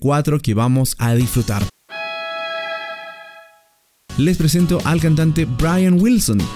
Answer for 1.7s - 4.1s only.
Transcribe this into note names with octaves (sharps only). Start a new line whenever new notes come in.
E5 G#5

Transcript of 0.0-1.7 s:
cuatro que vamos a disfrutar.